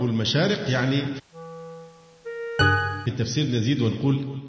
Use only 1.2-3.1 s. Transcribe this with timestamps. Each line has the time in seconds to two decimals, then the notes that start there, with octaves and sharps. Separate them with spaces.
1.32 E3
2.26 A#4
2.59 G2 C#3 G#5 D#6 F#6 G#6